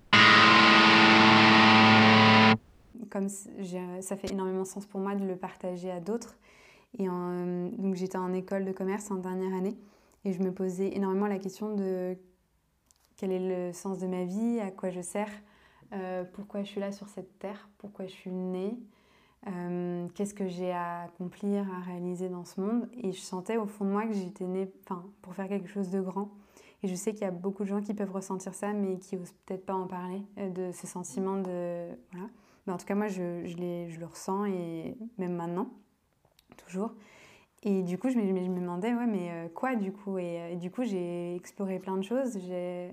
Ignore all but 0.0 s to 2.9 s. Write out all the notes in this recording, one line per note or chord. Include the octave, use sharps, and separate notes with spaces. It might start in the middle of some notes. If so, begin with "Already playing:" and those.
A2 G#3